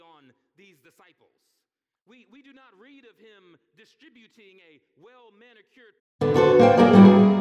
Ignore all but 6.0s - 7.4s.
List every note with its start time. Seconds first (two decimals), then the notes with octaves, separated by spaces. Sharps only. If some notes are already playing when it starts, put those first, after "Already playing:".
6.21 D3 B3
6.34 D3 F#4 A4 C5
6.59 A#3 C5 G5
6.77 A#3 G#4 A#4 C#5 D5
6.93 G3 C#4 E4 F#4
7.05 G#4